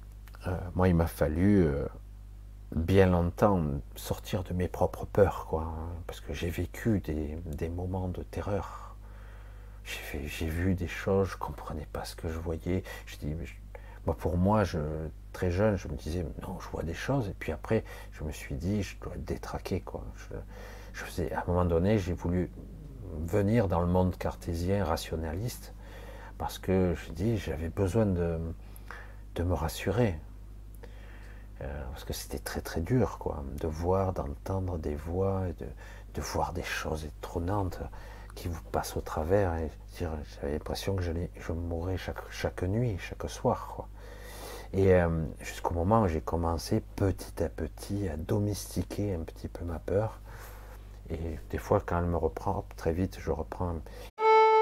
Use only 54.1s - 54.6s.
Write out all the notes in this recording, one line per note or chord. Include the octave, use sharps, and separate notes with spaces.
A4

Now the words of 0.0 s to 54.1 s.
moi, il m'a fallu bien longtemps sortir de mes propres peurs, quoi, parce que j'ai vécu des, moments de terreur. J'ai vu des choses, je comprenais pas ce que je voyais. Je dis, moi, pour moi, je, très jeune, je me disais, non, je vois des choses. Et puis après, je me suis dit, je dois être détraqué. Quoi. Je, faisais, à un moment donné, j'ai voulu venir dans le monde cartésien rationaliste parce que je dis, j'avais besoin de, de me rassurer. Euh, parce que c'était très très dur, quoi, de voir, d'entendre des voix, de, de voir des choses étonnantes qui vous passent au travers. J'avais l'impression que je mourrais chaque, chaque nuit, chaque soir. Et euh, jusqu'au moment où j'ai commencé petit à petit à domestiquer un petit peu ma peur. Et des fois, quand elle me reprend, très vite, je reprends.